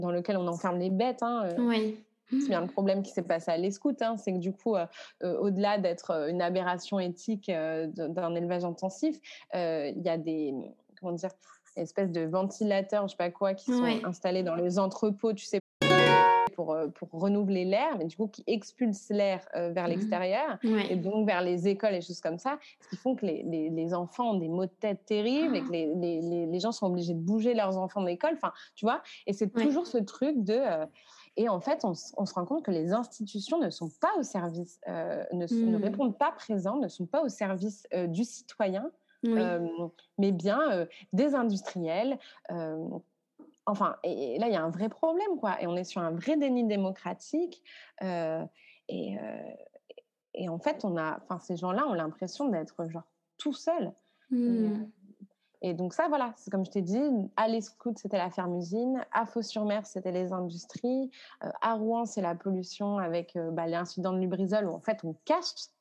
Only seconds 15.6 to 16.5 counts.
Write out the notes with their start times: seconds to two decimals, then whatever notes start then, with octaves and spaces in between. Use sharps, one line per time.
15.82 C#5
15.90 F#4
15.98 B4
16.06 A#4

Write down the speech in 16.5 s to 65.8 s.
pour euh, pour renouveler l'air, mais du coup qui expulsent l'air euh, vers mhm. l'extérieur et donc vers les écoles et choses comme ça, ce qui font que les, les, les enfants ont des maux de tête terribles et que les, les, les, gens sont obligés de bouger leurs enfants d'école. Enfin, tu vois, et c'est toujours ce truc de euh, et en fait, on, on, se rend compte que les institutions ne sont pas au service, euh, ne, ne, hmm. répondent pas présents, ne sont pas au service du citoyen, euh, mais bien euh, des industriels. Euh, enfin, et, là, il y a un vrai problème, quoi. Et on est sur un vrai déni démocratique. et, et en fait, on a, enfin, ces gens-là ont l'impression d'être genre tout seuls. Hmm. Et, donc ça, voilà, c'est comme je t'ai dit, à l'Escout, c'était la ferme-usine, à Fos-sur-Mer, c'était les industries, à Rouen, c'est la pollution avec bah, l'incident de Lubrizol, où en fait, on cache